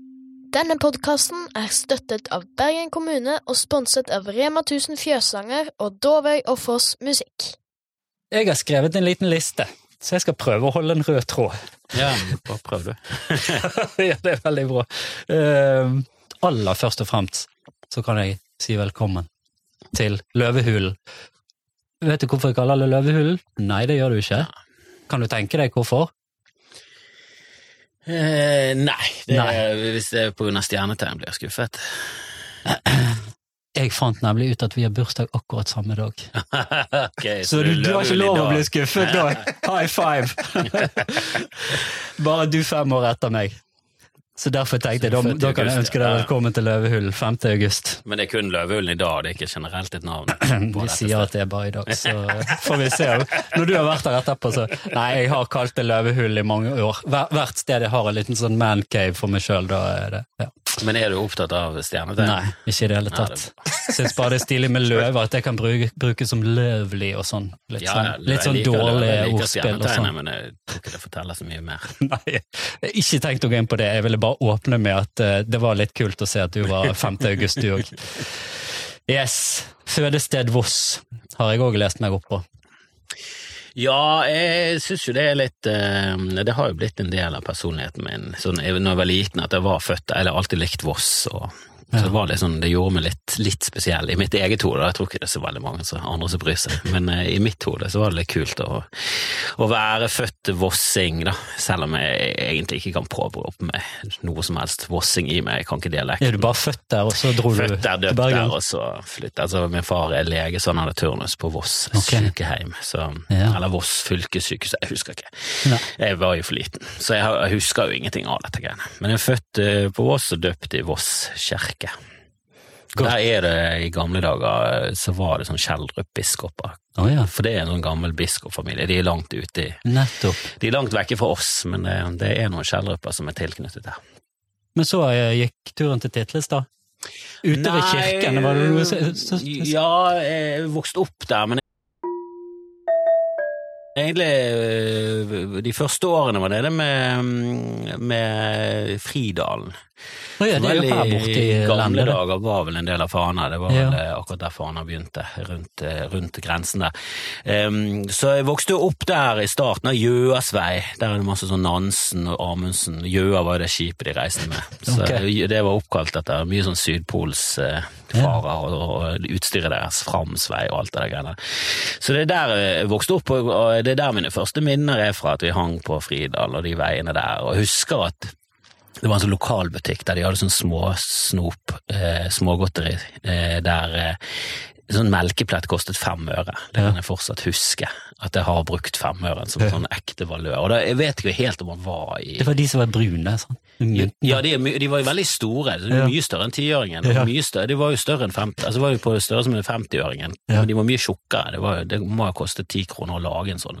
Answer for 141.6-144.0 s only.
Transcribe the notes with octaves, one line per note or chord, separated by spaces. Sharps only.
F4
E5
E5
D5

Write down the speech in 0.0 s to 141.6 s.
Denne podkasten er støttet av Bergen kommune og sponset av Rema 1000 Fjøsanger og Dovøy og Foss Musikk. Jeg har skrevet en liten liste, så jeg skal prøve å holde en rød tråd. Ja, bare prøv du. ja, det er veldig bra. Uh, aller først og fremst så kan jeg si velkommen til Løvehulen. Vet du hvorfor jeg kaller det Løvehulen? Nei, det gjør du ikke. Kan du tenke deg hvorfor? Eh, nei, det Nei. Hvis det er av stjernetegn, blir jeg skuffet. Jeg fant nemlig ut at vi har bursdag akkurat samme dag. okay, Så du, du har ikke lov å bli skuffet da? High five! Bare du fem år etter meg. Så derfor tenkte jeg, da, kan jeg ønske deg ja. velkommen til Løvehull 5. august. Men det er kun Løvehullen i dag, det er ikke generelt et navn. de Vi sier at det er bare i dag, så får vi se. Når du har vært der etterpå, så Nei, jeg har kalt det løvehull i mange år. Hvert sted jeg har en liten sånn mancave for meg sjøl, da er det ja. Men er du opptatt av stjernetegn? Nei, ikke i det hele tatt. Syns bare det er stilig med løver, at jeg kan bruke, bruke som løvlig og sånn. Litt sånn, ja, litt sånn dårlig ordspill og sånn. Men jeg tror ikke det forteller så mye mer. Nei, jeg har ikke tenkt å gå inn på det. Jeg ville bare åpne med at eh, det var litt kult å se at du var 5. august, du òg. Yes. Fødested Voss har jeg òg lest meg opp på. Ja, jeg syns jo det er litt eh, Det har jo blitt en del av personligheten min. Sånn, når jeg var liten, at jeg var født Eller alltid likt Voss. og så det, var litt sånn, det gjorde meg litt, litt spesiell i mitt eget hode. Jeg tror ikke det er så veldig mange så andre som bryr seg, men eh, i mitt hode så var det litt kult å, å være født vossing, da. Selv om jeg egentlig ikke kan påberope meg noe som helst vossing i meg. Jeg kan ikke dialekten. Er du bare født der, og så dro du Født der, til Bergen? der, og så flyttet altså, Min far er lege, så han hadde turnus på Voss okay. sykehjem. Så, Ja. Eller Voss fylkessykehus, jeg husker ikke. Nei. Jeg var jo for liten, så jeg, jeg husker jo ingenting av dette greiene. Men jeg er født eh, på Voss og døpt i Voss kirke. Godt. Der er det i gamle dager eh, så var det sånn Kjeldrup-biskoper. Oh, ja, For det er en sånn gammel biskopfamilie. De er langt ute i nettopp. De er langt vekke fra oss, men det, det er noen Skjeldruper som er tilknyttet der. Men så eh, gikk turen til Titlestad. Ute ved kirken, var det noe så, så, så, Ja, jeg vokste opp der, men